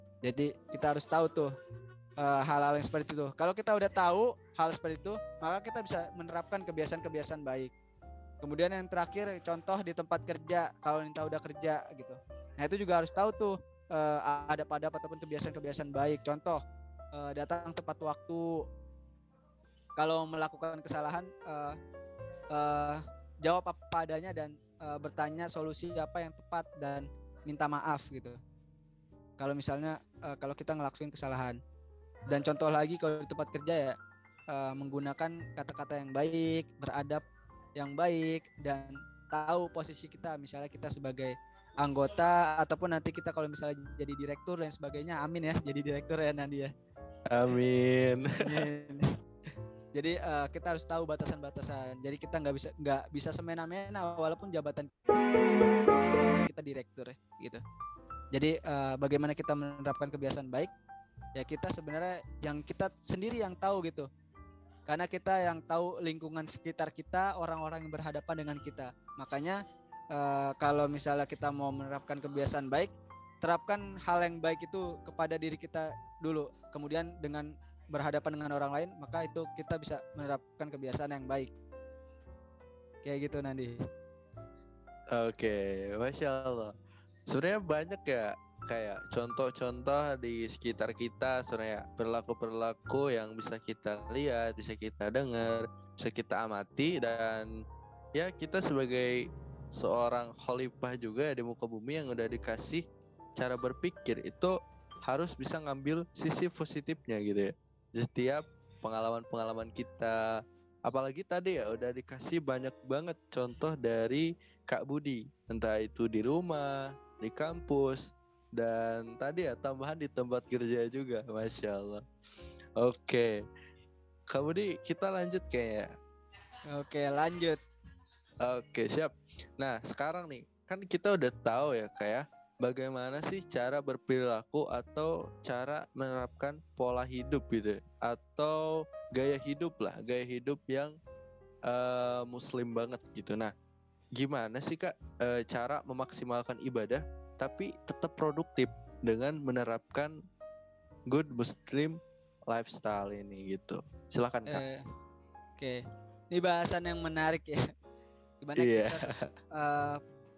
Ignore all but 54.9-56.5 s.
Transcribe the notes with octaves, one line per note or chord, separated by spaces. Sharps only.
G#3 B3 F#4 G#4
A4
A4
F2 F3 A3 D4 F4 G#4
A4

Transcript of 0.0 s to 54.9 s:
Jadi kita harus tahu tuh hal hal-hal yang seperti itu. Kalau kita udah tahu hal seperti itu, maka kita bisa menerapkan kebiasaan-kebiasaan baik. Kemudian yang terakhir contoh di tempat kerja, kalau kita udah kerja gitu Nah itu juga harus tahu tuh uh, ada pada ataupun kebiasaan-kebiasaan baik. Contoh uh, datang tepat waktu. Kalau melakukan kesalahan uh, uh, jawab apa adanya dan uh, bertanya solusi apa yang tepat dan minta maaf gitu. Kalau misalnya uh, kalau kita ngelakuin kesalahan. Dan contoh lagi kalau di tempat kerja ya uh, menggunakan kata-kata yang baik, beradab yang baik dan tahu posisi kita misalnya kita sebagai anggota ataupun nanti kita kalau misalnya jadi direktur dan sebagainya amin ya jadi direktur ya nanti ya amin, amin. jadi uh, kita harus tahu batasan-batasan jadi kita nggak bisa nggak bisa semena-mena walaupun jabatan